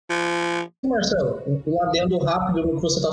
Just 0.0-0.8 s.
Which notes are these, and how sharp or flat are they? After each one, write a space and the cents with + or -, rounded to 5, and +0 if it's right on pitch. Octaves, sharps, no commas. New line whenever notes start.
F3 -30